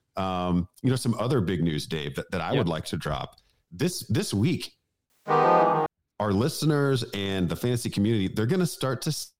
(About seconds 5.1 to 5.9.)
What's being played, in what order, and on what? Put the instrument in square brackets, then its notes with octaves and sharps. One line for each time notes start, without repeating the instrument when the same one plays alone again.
[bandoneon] D#3 [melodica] G#3 B3 D#4 G4
[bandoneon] F3
E3
D#3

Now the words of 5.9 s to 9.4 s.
our listeners and the fantasy community, they're going to start to